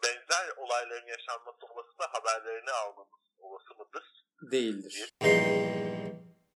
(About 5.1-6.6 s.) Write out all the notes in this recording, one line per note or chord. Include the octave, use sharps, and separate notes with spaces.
A#1 E2 G2 D#4 G5 C6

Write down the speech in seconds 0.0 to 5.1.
Benzer olayların yaşanması olası da haberlerini almamız olası mıdır diye Değildir.